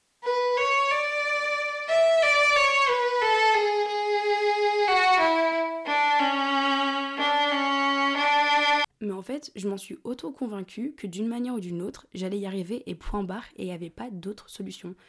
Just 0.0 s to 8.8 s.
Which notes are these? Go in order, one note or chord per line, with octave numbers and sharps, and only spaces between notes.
B4
C#5
D5
E5
D5
C#5
B4
A4
G#4
G#4
F#4
E4
D4
C#4
D4
C#4
D4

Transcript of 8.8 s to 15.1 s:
Mais en fait, je m'en suis auto-convaincue que d'une manière ou d'une autre, j'allais y arriver et point barre et il n'y avait pas d'autre solution.